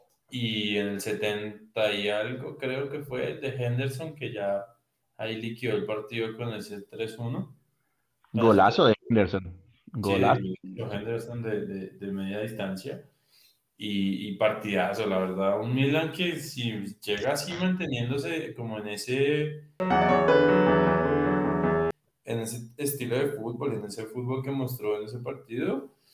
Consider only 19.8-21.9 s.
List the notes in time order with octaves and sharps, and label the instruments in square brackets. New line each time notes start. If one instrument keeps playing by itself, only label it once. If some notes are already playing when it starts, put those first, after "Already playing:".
Already playing: [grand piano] F#3
E2 F#5
D5
E2 C#5
D3 B4
F#3
E2
E2
D3
F#3
E2
E2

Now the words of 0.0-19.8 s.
Y en el 70 y algo, creo que fue el de Henderson, que ya ahí liquidó el partido con ese 3-1. Con ese Golazo de Henderson, Sí, golazo. los Henderson de, de, de media distancia y, y partidazo, la verdad. Un Milan que si llega así manteniéndose como en ese,